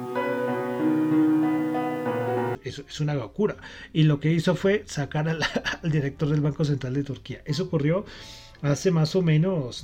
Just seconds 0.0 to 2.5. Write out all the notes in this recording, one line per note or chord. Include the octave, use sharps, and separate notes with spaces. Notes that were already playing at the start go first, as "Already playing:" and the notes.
Already playing: B2
C#4 B4
B2
D#3
D#3
B3
B3
A#2 B4
F#4
A#2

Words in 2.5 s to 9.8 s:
es una locura. Y lo que hizo fue sacar al, director del Banco Central de Turquía. Eso ocurrió hace más o menos,